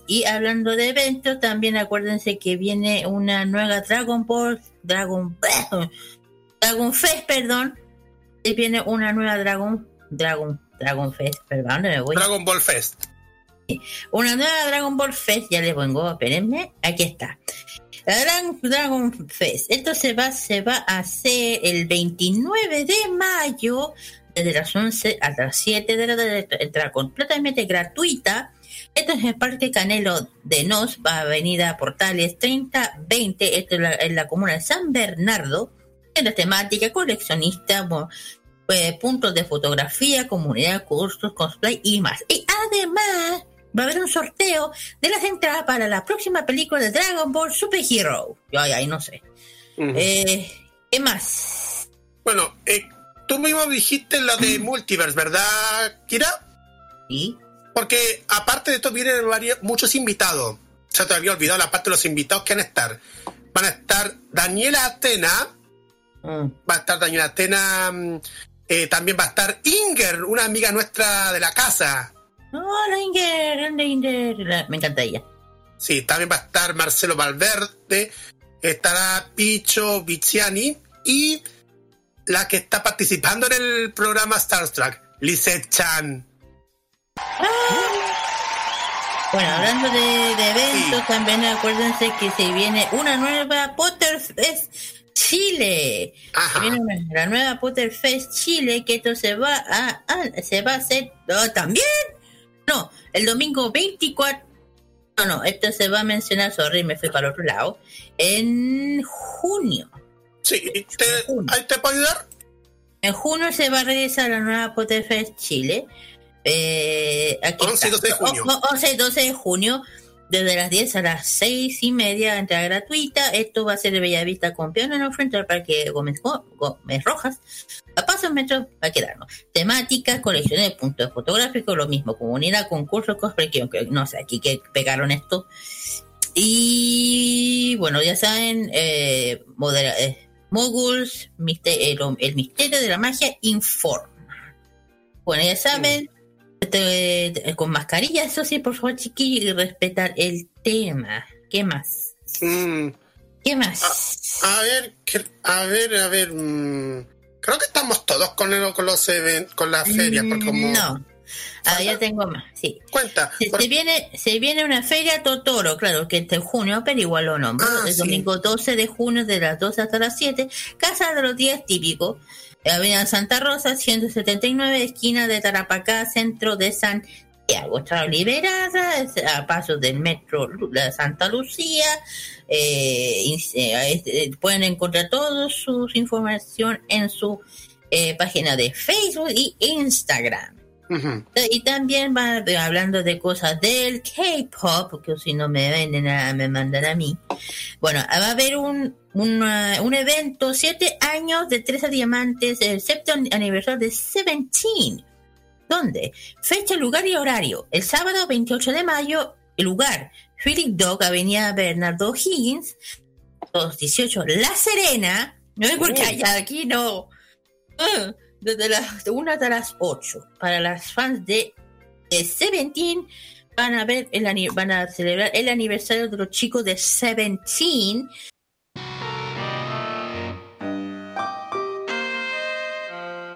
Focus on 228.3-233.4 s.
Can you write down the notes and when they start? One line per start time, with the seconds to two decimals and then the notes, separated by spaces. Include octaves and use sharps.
228.77 C2 F#4
229.02 A4 A#4
229.37 A#2 G3 D#5
229.67 A3
230.15 F#2 A#4
230.61 G2 D#5
231.16 G5 D6
231.52 G4 D6
231.87 A#3 C5
232.31 D#5
232.89 F3